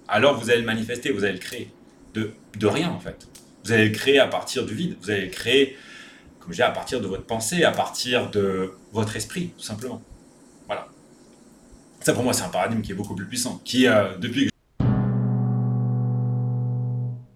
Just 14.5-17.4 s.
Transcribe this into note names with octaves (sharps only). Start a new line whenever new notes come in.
B2 G3 G#3